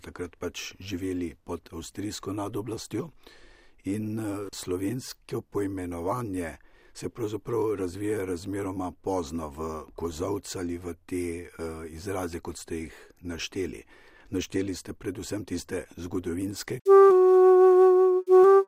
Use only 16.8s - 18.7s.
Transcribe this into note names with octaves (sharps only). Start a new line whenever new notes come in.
G4
F#4
F#4
G4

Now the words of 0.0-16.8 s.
takrat pač živeli pod avstrijsko nadoblastjo. In uh, slovensko poimenovanje se pravzaprav razvija razmeroma pozno v kozovce ali v te uh, izraze, kot ste jih našteli. Našteli ste predvsem tiste zgodovinske,